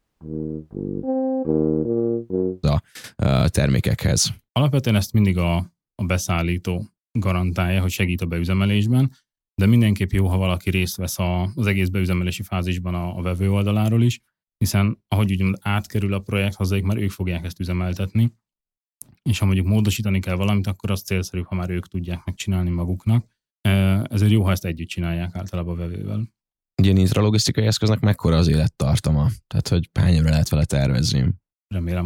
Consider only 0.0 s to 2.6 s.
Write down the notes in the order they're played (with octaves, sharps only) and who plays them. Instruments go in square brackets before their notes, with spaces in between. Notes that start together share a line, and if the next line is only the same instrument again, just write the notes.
[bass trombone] D#2
G1
C4
D#2
A#2
F#2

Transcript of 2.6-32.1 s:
a, a termékekhez. Alapvetően ezt mindig a, a beszállító garantálja, hogy segít a beüzemelésben, de mindenképp jó, ha valaki részt vesz a, az egész beüzemelési fázisban a, a vevő oldaláról is, hiszen ahogy úgymond átkerül a projekt hozzájuk, már ők fogják ezt üzemeltetni, és ha mondjuk módosítani kell valamit, akkor az célszerűbb, ha már ők tudják megcsinálni maguknak. Ezért jó, ha ezt együtt csinálják általában a vevővel. Egy ilyen intralogisztikai eszköznek mekkora az élettartama? Tehát, hogy hány évre lehet vele tervezni? Remélem,